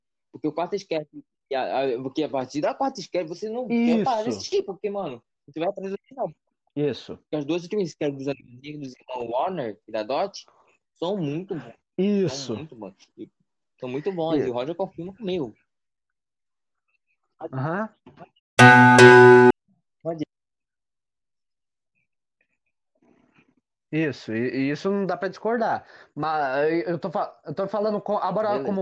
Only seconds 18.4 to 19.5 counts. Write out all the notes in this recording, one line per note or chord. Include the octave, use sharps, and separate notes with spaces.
B2
B2